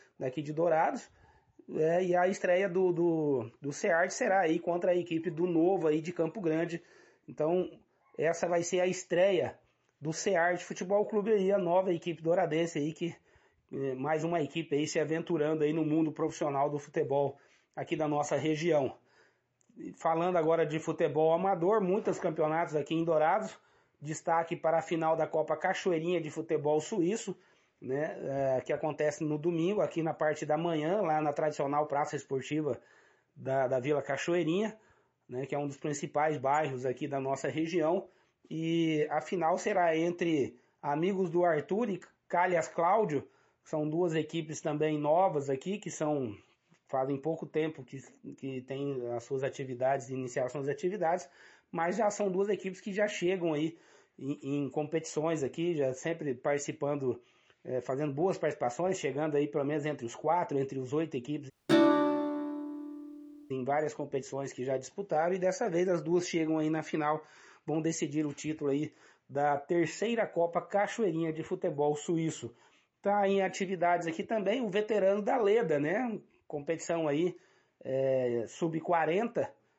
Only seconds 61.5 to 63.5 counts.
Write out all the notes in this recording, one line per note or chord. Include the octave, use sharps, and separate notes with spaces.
D4 E4 F#4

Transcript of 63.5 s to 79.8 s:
em várias competições que já disputaram, e dessa vez as duas chegam aí na final, vão decidir o título aí da terceira Copa Cachoeirinha de Futebol Suíço. Tá em atividades aqui também o veterano da Leda, né? Competição aí é, sub-40